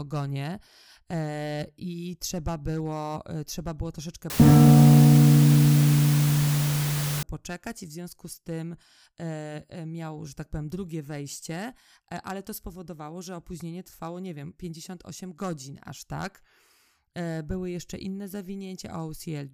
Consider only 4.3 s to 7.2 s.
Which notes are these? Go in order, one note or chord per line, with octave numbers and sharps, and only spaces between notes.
D3 A#3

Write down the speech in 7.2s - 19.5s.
poczekać i w związku z tym miał, że tak powiem, drugie wejście E, ale to spowodowało, że opóźnienie trwało, nie wiem, 58 godzin aż tak. E, były jeszcze inne zawinięcia, OCL